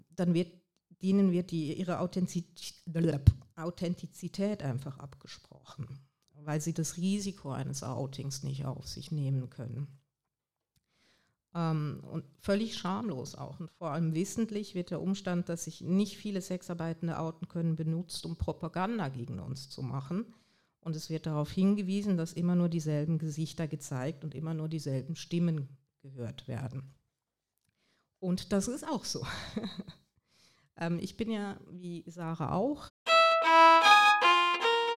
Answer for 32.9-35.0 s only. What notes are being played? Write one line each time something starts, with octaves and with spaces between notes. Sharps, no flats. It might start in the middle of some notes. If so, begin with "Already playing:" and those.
E5
E4
G#5 D#6
F4
A#4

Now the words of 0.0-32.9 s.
dann wird, denen wird die, ihre Authentizität einfach abgesprochen weil sie das Risiko eines Outings nicht auf sich nehmen können. Ähm, und völlig schamlos auch. Und vor allem wissentlich wird der Umstand, dass sich nicht viele Sexarbeitende outen können, benutzt, um Propaganda gegen uns zu machen. Und es wird darauf hingewiesen, dass immer nur dieselben Gesichter gezeigt und immer nur dieselben Stimmen gehört werden. Und das ist auch so. ähm, ich bin ja, wie Sarah auch,